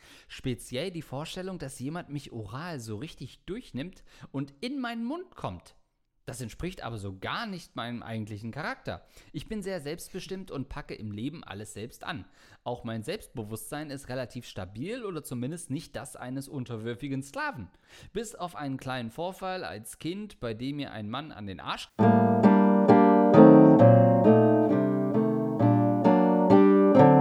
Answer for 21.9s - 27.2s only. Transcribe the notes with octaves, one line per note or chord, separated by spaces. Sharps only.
A2 G3 A#3
G3 A#3 D4
G3 A#3 D4 G4
D#3 F#3 A3 C4
A#2 F#3 C4
A#2 A3 D#4
C3 G3 D4
C3 D#3 A3
A#2 G3 D4
F#3 A#3 D4
G3 D4 G4
D3 F#3 C4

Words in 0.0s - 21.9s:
Speziell die Vorstellung, dass jemand mich oral so richtig durchnimmt und in meinen Mund kommt. Das entspricht aber so gar nicht meinem eigentlichen Charakter. Ich bin sehr selbstbestimmt und packe im Leben alles selbst an. Auch mein Selbstbewusstsein ist relativ stabil oder zumindest nicht das eines unterwürfigen Sklaven. Bis auf einen kleinen Vorfall als Kind, bei dem mir ein Mann an den Arsch